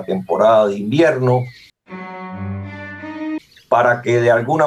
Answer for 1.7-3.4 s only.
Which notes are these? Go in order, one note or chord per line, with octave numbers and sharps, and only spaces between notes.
F#3
G2
D4
D#4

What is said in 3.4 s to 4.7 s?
para que de alguna